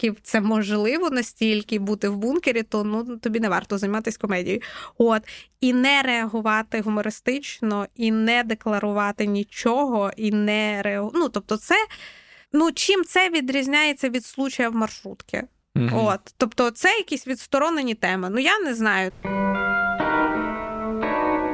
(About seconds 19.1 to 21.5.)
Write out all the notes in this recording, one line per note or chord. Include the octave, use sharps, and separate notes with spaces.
G3 B4
F5
D#4 F#4 G4 A#4 B4
A3
D4 D#4 F#4 B4 C#5